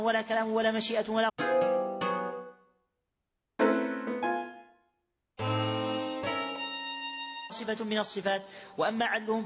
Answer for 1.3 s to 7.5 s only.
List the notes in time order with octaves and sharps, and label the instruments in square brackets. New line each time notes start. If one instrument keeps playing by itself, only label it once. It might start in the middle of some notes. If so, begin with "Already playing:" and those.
[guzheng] B3 E4 F4 G#4 C5
G3
F#3 B3 F#4 G#4
[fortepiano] A3 C4 C#4 E4 A#4 B4
B3
F4 G#5
[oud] A2 [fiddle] C4 D#4
[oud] C#4 E4 [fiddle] A#4
[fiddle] A#5